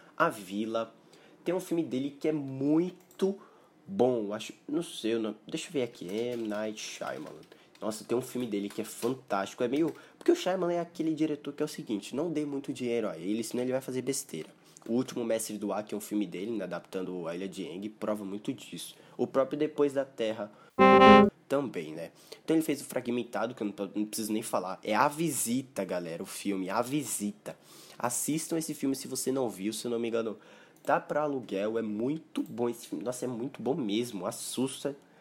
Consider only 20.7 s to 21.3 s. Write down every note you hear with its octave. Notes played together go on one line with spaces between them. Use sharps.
G3 C4
G3
C4
G#3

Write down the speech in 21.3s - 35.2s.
também, né? Então ele fez o Fragmentado, que eu não, não preciso nem falar. É A Visita, galera, o filme, A Visita. Assistam esse filme se você não viu, se eu não me engano tá para aluguel, é muito bom esse filme. Nossa, é muito bom mesmo, assusta